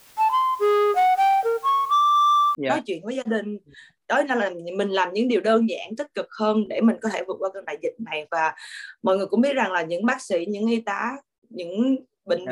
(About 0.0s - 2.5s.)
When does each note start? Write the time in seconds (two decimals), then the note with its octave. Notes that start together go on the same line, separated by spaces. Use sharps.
0.18 A5
0.32 C6
0.60 G#4
0.96 F#5
1.17 G5
1.44 A#4
1.63 C#6
1.90 D6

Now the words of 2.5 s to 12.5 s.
Dạ. nói chuyện với gia đình đó nên là mình làm những điều đơn giản tích cực hơn để mình có thể vượt qua cơn đại dịch này và mọi người cũng biết rằng là những bác sĩ những y tá những bệnh yeah.